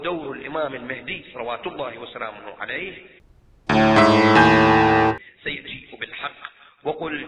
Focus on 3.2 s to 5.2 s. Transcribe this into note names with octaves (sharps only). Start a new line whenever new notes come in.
D2 A2
G#2 E5
D#2 G#5 G6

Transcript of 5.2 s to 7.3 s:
سيجيء بالحق. وقل